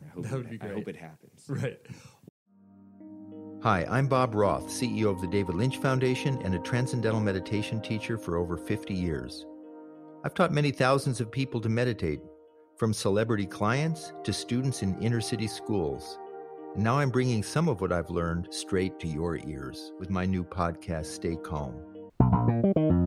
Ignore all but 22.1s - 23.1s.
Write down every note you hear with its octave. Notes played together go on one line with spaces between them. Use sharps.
B1
A#1
A#2
G3
D#3
F2